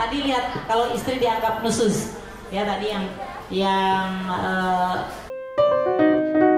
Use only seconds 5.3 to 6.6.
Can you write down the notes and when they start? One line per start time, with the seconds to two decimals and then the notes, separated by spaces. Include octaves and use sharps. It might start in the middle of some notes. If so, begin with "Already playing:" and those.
Already playing: C5
5.58 D5
5.71 C5
5.86 F#4
5.99 D#4
6.14 D#4
6.35 D#4
6.41 F#4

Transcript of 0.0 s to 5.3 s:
Tadi lihat kalau istri dianggap nusus ya tadi yang yang eh,